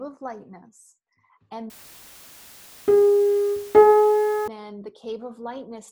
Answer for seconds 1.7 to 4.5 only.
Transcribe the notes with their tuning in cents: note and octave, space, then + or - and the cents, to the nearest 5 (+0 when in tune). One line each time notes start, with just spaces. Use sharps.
G#4 -35
G#4 +30